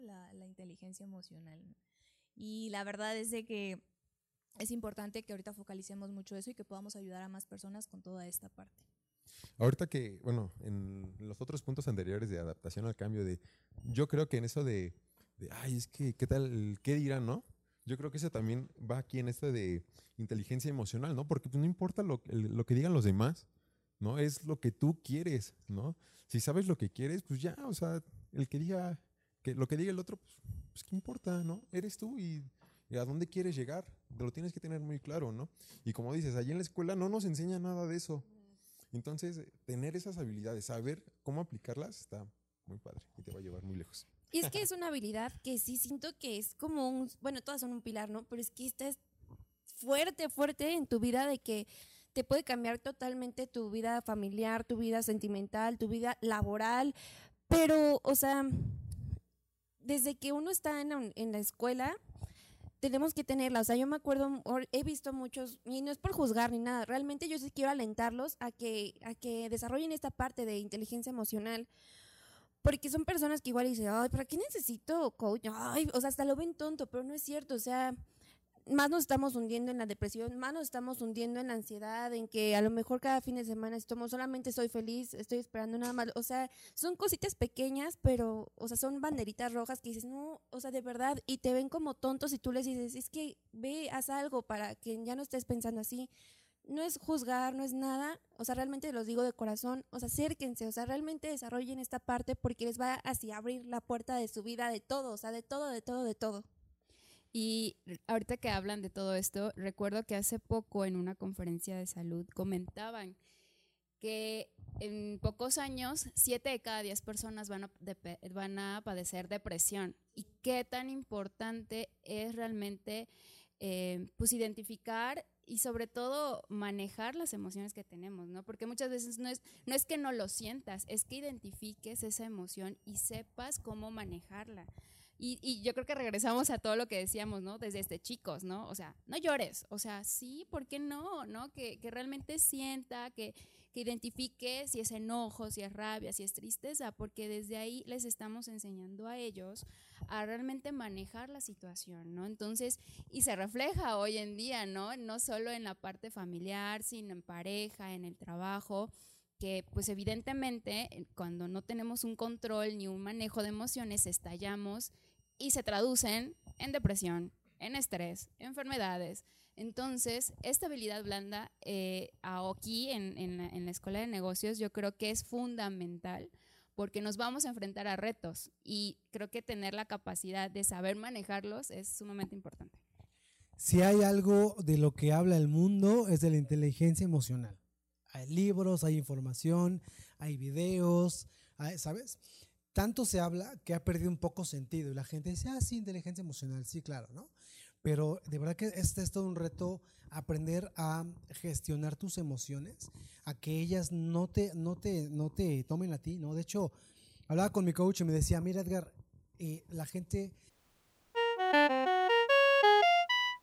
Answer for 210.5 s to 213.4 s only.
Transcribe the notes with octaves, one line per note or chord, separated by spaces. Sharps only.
A#4
F#4
D4
C4
F#4
A#4
C#5
G#4
F5
B5